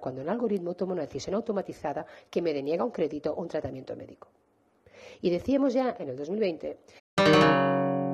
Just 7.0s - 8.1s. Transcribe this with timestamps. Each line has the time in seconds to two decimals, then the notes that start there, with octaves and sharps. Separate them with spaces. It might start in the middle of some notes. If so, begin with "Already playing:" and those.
7.18 G3
7.25 D#3
7.33 F#3
7.41 C#3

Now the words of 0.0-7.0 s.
cuando un algoritmo toma una decisión automatizada que me deniega un crédito o un tratamiento médico. Y decíamos ya en el 2020